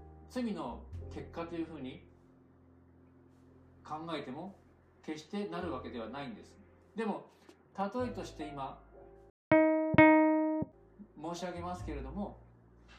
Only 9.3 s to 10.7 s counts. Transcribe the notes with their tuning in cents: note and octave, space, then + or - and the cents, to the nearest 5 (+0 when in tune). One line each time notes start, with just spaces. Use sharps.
D#4 +20
D#4 +5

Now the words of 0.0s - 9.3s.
罪の結果というふうに考えても決してなるわけではないんです。でも例えとして今